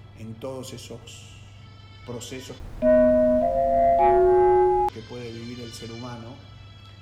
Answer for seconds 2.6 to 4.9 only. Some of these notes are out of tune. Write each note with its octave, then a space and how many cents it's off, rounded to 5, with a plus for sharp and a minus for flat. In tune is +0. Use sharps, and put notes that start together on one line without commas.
B3 +5 D#5 +0
C5 +40 F5 -40
F#4 -15 G#5 +0